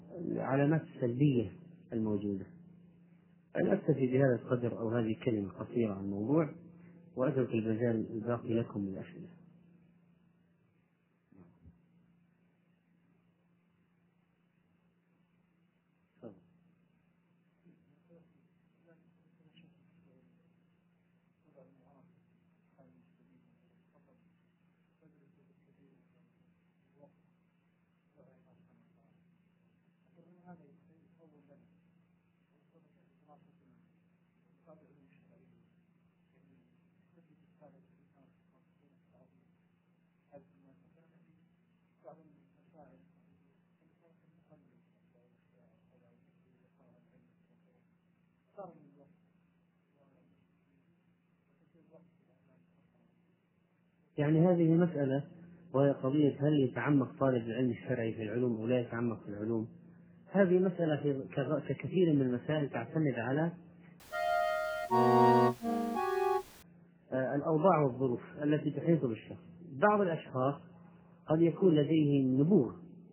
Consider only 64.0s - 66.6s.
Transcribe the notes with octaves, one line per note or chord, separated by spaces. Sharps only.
D#5 F5
B2 A#3 F#4 A#5
G#2 A#3
F#4 G4 G#5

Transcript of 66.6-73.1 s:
آه، الأوضاع والظروف التي تحيط بالشخص. بعض الأشخاص قد يكون لديه نبوغ